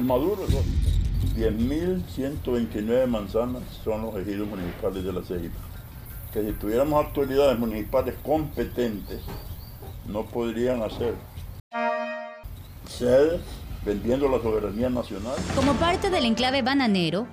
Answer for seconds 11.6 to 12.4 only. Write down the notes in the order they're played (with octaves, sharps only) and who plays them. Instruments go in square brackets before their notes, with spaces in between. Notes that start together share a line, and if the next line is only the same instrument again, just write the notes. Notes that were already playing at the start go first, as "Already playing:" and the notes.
[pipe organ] A#3 [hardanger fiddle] D#5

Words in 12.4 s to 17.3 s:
sedes vendiendo la soberanía nacional. Como parte del enclave bananero,